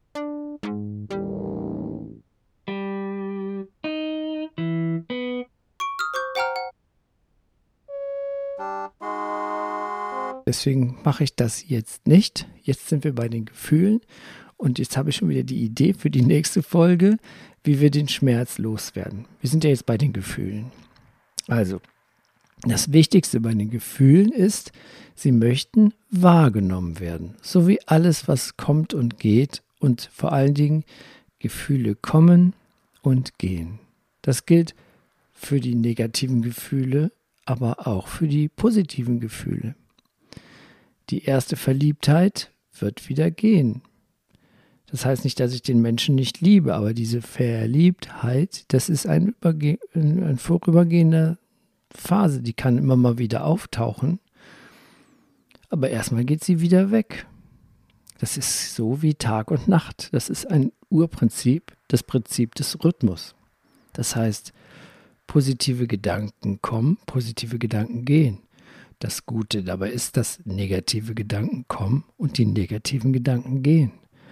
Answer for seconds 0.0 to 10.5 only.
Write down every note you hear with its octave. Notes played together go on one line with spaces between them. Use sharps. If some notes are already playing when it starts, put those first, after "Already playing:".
D4
G#2
A1 D#2 G3
G3
D#4
E3
B3
C#6 D7
D#6 F6
C5 C#6 D6 G6
C5 F#5 G5 A#5 F6
F#5
C#5
G3 D4
G#3 D#4 F#4 C6
C4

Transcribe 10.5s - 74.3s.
Deswegen mache ich das jetzt nicht. Jetzt sind wir bei den Gefühlen. Und jetzt habe ich schon wieder die Idee für die nächste Folge wie wir den Schmerz loswerden. Wir sind ja jetzt bei den Gefühlen. Also, das Wichtigste bei den Gefühlen ist, sie möchten wahrgenommen werden. So wie alles, was kommt und geht und vor allen Dingen Gefühle kommen und gehen. Das gilt für die negativen Gefühle, aber auch für die positiven Gefühle. Die erste Verliebtheit wird wieder gehen. Das heißt nicht, dass ich den Menschen nicht liebe, aber diese Verliebtheit, das ist ein, ein vorübergehender Phase, die kann immer mal wieder auftauchen. Aber erstmal geht sie wieder weg. Das ist so wie Tag und Nacht. Das ist ein Urprinzip, das Prinzip des Rhythmus. Das heißt, positive Gedanken kommen, positive Gedanken gehen. Das Gute dabei ist, dass negative Gedanken kommen und die negativen Gedanken gehen